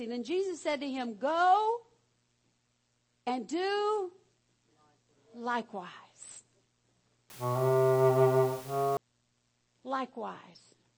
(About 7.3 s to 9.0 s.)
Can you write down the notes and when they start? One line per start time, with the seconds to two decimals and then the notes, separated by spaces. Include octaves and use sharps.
7.38 B2
7.56 C3
8.61 C#3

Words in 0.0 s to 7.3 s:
And then Jesus said to him, go and do likewise.